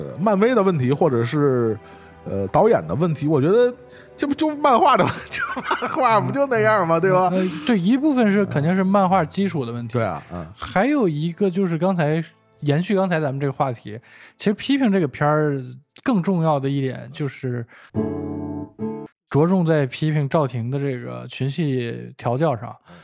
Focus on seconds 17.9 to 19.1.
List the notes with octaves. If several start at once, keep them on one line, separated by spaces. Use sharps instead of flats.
F#2 D3 A3 E4 G#4
D3 A3 E4 G#4